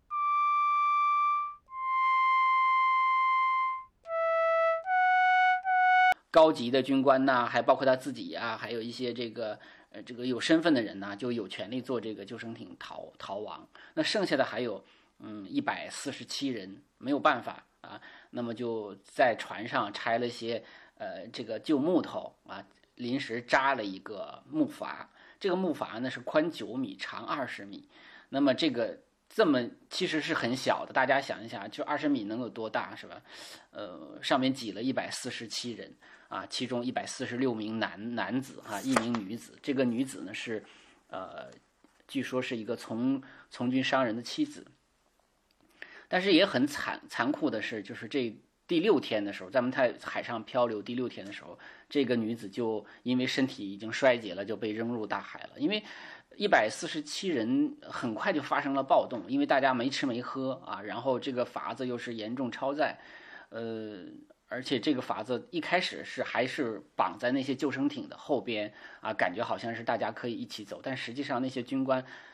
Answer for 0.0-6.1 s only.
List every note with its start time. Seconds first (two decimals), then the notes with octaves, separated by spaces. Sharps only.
0.13 D6
1.71 C6
4.08 E5
4.87 F#5
5.66 F#5